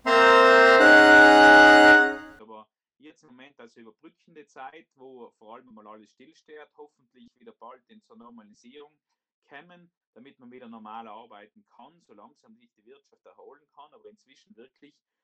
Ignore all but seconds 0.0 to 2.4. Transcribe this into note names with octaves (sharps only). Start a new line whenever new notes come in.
A#3 C4 C5 E5 A#5 C6
C#4 D#4 G#4 F#5 A#5 F#6